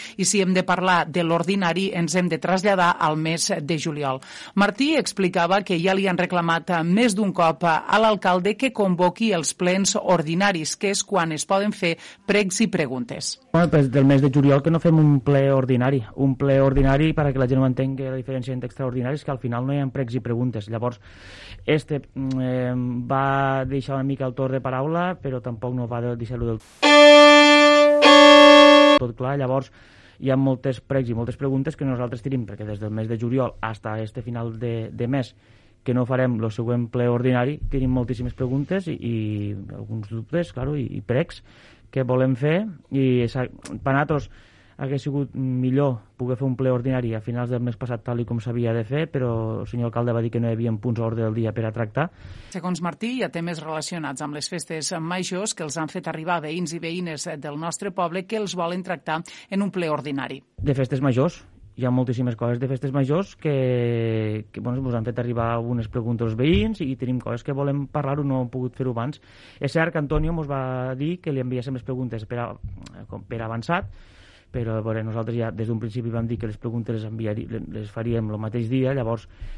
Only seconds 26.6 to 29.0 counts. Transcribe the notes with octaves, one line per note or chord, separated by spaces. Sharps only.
D4 D5
D4 C#5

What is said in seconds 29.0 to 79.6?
tot clar. Llavors, hi ha moltes pregs i moltes preguntes que nosaltres tenim, perquè des del mes de juliol fins a este final de, de mes que no farem el següent ple ordinari, tenim moltíssimes preguntes i, i alguns dubtes, claro, i, i pregs que volem fer i per nosaltres hagués sigut millor poder fer un ple ordinari a finals del mes passat tal i com s'havia de fer, però el senyor alcalde va dir que no hi havia punts a ordre del dia per a tractar. Segons Martí, hi ha temes relacionats amb les festes majors que els han fet arribar veïns i veïnes del nostre poble que els volen tractar en un ple ordinari. De festes majors, hi ha moltíssimes coses de festes majors que, que bueno, ens han fet arribar algunes preguntes als veïns i tenim coses que volem parlar-ho, no hem pogut fer-ho abans. És cert que Antonio ens va dir que li enviéssim les preguntes per, a, per avançat, però veure, nosaltres ja des d'un principi vam dir que les preguntes les, enviari, les faríem el mateix dia, llavors